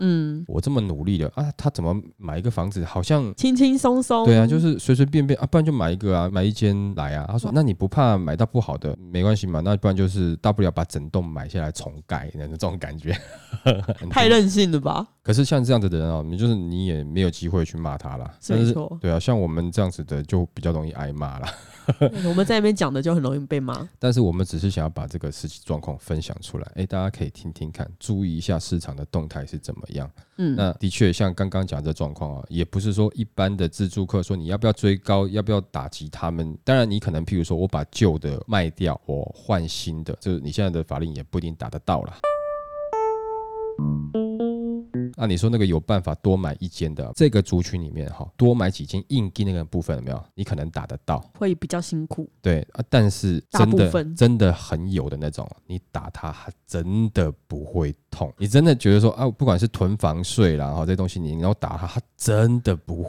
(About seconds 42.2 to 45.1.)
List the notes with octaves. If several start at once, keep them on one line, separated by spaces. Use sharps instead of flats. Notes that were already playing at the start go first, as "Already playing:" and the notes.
D5
A4
D2
A3
A#3
B2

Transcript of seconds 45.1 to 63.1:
那你说那个有办法多买一间的这个族群里面哈，多买几斤硬币那个部分有没有？你可能打得到，会比较辛苦。对啊，但是真的真的很有的那种，你打它还真的不会痛。你真的觉得说啊，不管是囤房税啦，哈，这些东西你然后打它，它真的不会。